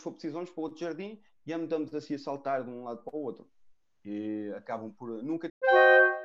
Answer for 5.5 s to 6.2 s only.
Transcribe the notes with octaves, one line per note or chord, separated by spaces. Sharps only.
F#4 C5 D#5 G5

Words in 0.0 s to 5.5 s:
se for preciso, vamos para outro jardim e andamos assim a saltar de um lado para o outro. E acabam por. Nunca